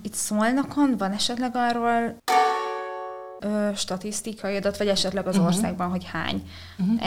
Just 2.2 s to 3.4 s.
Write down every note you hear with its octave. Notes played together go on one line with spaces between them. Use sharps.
F#4 A4 C#5 D6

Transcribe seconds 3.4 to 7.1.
uh, statisztikai adat, vagy esetleg az uh-huh. országban, hogy hány uh-huh.